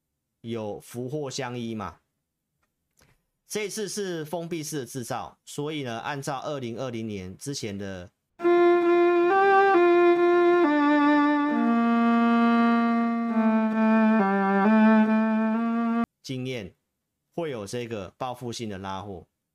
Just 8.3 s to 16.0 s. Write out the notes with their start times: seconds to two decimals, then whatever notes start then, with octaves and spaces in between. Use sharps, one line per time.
8.41 F4
8.85 F4
9.30 G4
9.74 F4
10.19 F4
10.64 D4
11.52 A#3
13.31 A3
13.75 A3
14.20 G3
14.65 A3
15.09 A3
15.54 A#3